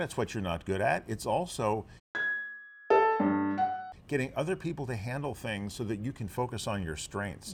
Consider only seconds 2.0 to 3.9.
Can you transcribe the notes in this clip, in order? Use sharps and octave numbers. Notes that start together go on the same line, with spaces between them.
G#6
A4
G2
F#5